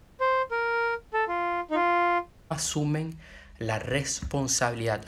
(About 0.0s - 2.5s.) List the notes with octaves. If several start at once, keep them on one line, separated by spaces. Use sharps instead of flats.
C5
A#4
A4
F4
D#4
F4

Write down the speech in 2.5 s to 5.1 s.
asumen la responsabilidad,